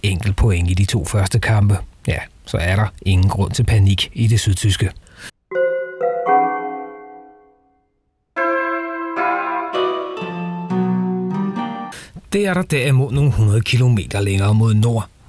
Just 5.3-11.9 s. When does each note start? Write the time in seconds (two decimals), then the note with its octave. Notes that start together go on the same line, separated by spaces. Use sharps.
5.51 F#4 C5
6.01 B4 F5
6.26 C#4 D#4 G#4 F#5 B5 C#6
8.36 E4 C5
9.16 G3 E4 F4
9.73 E4 F#4 B4 D5 D#5
10.17 F3 A4
10.70 B2 F#3
11.30 D#3 G3
11.56 A#3 D4 G5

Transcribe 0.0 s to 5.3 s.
enkelt point i de to første kampe. Ja, så er der ingen grund til panik i det sydtyske.